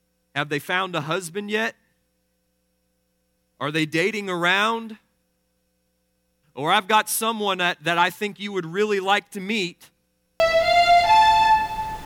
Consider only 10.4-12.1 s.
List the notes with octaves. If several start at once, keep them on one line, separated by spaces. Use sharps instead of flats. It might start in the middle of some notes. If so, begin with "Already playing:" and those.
Already playing: E5
F5
A5